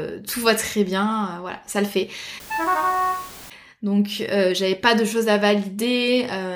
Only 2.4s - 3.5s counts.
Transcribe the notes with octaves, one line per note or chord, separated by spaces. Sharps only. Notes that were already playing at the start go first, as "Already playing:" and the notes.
A5
E4
F#4
D#4
F#4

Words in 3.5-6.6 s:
Donc j'avais pas de choses à valider.